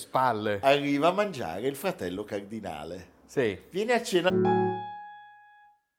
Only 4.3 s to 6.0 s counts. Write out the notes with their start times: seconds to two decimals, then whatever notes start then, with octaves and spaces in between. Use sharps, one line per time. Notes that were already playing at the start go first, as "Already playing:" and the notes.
Already playing: A2 F#3
4.45 G#5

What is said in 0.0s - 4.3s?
spalle. arriva a mangiare il fratello cardinale. Sì. Viene a cena